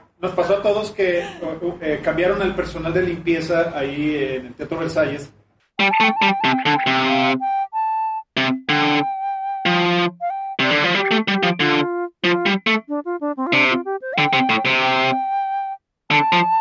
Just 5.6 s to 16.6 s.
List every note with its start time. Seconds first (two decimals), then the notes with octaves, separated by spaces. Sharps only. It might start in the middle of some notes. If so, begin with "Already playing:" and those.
5.79 G3 G5
5.91 A5
6.00 A3
6.04 G5
6.16 A5
6.22 G3
6.29 G5
6.41 C3 A5
6.53 G5
6.65 D3 A5
6.77 G5
6.87 C3
7.09 F5
7.40 G5
7.73 A5
8.37 C3
8.69 D3 G5
9.66 F3
10.21 F5
10.30 G5
10.59 C3 D5
10.71 D3
10.84 F3
10.95 G3 G4
11.11 A3
11.27 G3 G4
11.43 F3
11.59 D3 F4
12.24 F3 F4
12.46 G3
12.67 A3
12.88 D4
13.05 F4
13.21 D4
13.37 C4
13.47 F4
13.53 C3 D4
13.70 F4
13.85 G4
14.02 C5
14.13 F5
14.17 D3 G5
14.33 C3
14.50 A2
14.66 C3
14.83 G5
16.11 D3 A5
16.32 F3